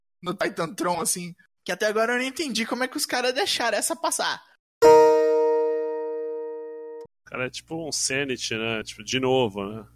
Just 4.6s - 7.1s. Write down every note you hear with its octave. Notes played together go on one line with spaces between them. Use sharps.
D#4 A#4